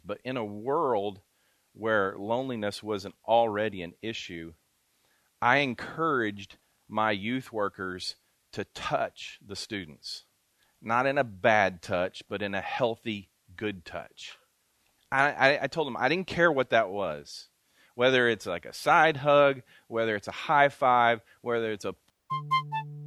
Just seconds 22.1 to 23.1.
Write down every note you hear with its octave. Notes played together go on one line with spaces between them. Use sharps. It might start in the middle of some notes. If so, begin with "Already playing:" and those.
D3 C6
C6
A5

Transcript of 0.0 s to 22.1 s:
But in a world where loneliness wasn't already an issue, I encouraged my youth workers to touch the students, not in a bad touch, but in a healthy, good touch. I, I, I told them I didn't care what that was whether it's like a side hug, whether it's a high five, whether it's a,